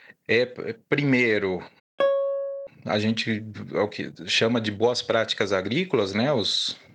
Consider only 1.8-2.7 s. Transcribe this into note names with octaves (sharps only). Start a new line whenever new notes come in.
C#5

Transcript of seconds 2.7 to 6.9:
a gente é o que chama de boas práticas agrícolas, né? Os